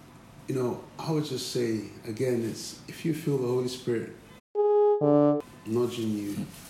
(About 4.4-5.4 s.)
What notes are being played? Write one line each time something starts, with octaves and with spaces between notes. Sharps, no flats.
G#4
D3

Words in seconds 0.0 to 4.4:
you know I would just say again it's if you feel the Holy Spirit